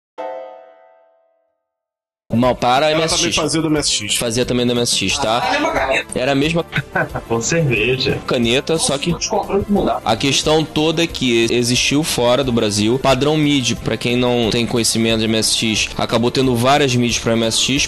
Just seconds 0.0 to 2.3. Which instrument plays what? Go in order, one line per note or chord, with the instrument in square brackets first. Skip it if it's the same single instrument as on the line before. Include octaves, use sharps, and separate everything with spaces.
[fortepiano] D#4 C5 E5 F#5 A5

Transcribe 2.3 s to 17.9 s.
Não, para a Ela também MSX. fazia do MSX. Fazia também da MSX, tá? Era a mesma Com cerveja. caneta, só que Os controles mudaram. a questão toda é que existiu fora do Brasil. Padrão MIDI, pra quem não tem conhecimento de MSX, acabou tendo várias MIDIs pra MSX,